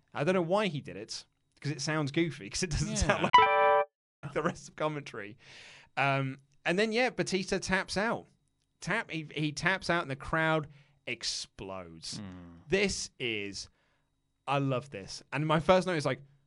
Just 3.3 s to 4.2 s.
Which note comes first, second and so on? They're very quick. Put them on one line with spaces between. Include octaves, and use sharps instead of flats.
B5 A4 G5 D5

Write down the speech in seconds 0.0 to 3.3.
I don't know why he did it because it sounds goofy because it doesn't sound Yeah.